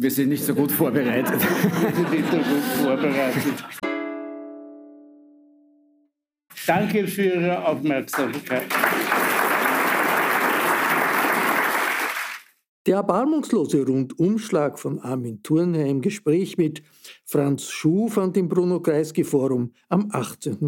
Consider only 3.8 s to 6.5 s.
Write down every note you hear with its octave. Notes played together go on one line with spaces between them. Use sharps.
D4 E4 G#4 C#5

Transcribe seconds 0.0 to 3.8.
Wir sind nicht so gut vorbereitet. wir sind nicht so gut vorbereitet.